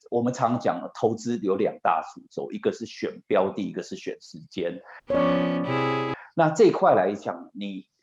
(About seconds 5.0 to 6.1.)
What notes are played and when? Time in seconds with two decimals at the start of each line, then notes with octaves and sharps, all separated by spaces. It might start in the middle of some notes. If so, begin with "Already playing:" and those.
5.10 F3 B3 C#4 C#5 D5
5.66 C3 E4 G#4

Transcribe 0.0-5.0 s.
我们常讲投资有两大主轴，一个是选标的，一个是选时间。